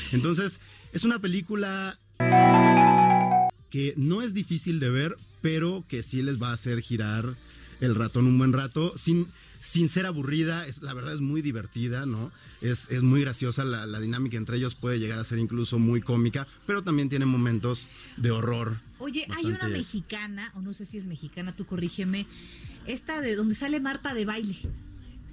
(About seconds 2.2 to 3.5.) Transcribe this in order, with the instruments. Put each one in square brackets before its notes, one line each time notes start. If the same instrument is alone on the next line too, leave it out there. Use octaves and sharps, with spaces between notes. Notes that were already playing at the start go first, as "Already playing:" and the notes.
Already playing: [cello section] B2 F#3 B3 E4
[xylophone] F#5
G5
A5
A5
G#5
A5
G#5
G5
G5
F#5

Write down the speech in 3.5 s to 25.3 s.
que no es difícil de ver, pero que sí les va a hacer girar el ratón un buen rato, sin, sin ser aburrida, es, la verdad es muy divertida, ¿no? Es, es muy graciosa, la, la dinámica entre ellos puede llegar a ser incluso muy cómica, pero también tiene momentos de horror. Oye, hay una mexicana, o no sé si es mexicana, tú corrígeme. Esta de donde sale Marta de baile.